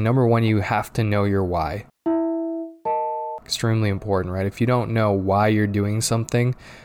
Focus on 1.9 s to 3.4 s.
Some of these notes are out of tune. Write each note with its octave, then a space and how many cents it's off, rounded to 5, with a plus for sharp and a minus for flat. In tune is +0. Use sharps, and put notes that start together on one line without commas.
E4 +0 E5 +0
A#4 +0 D#5 +0 A5 +0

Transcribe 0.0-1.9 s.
Number one, you have to know your why.